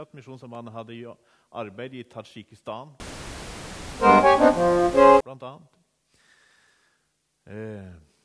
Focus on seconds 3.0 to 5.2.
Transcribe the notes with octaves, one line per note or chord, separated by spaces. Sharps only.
G2 G#3 B3 A#4 C5
G4 C#5 G#5
B3 C4 D4 D#4
F3
C#4 G#4 C5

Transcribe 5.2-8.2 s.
bl.a. Eh,